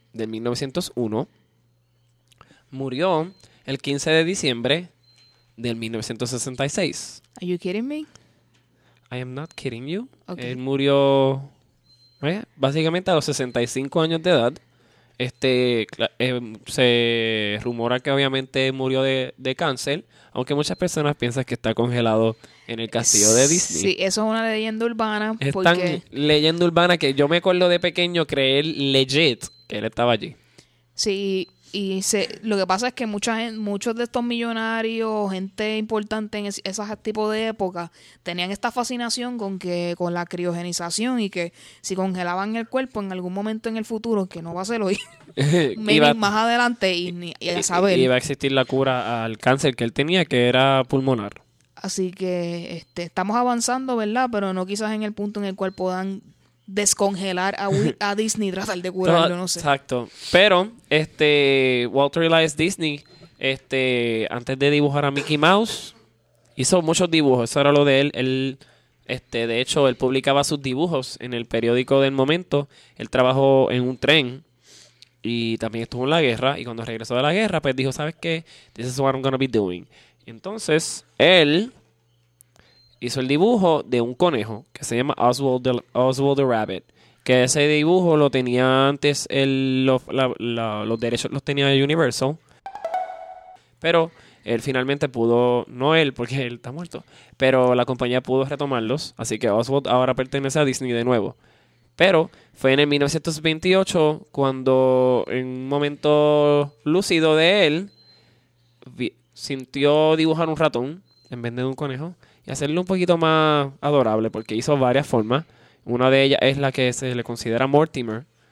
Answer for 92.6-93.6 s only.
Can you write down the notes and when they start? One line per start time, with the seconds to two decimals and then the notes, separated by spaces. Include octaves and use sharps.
92.66 G5
92.75 G#5
92.85 E5
92.94 F#5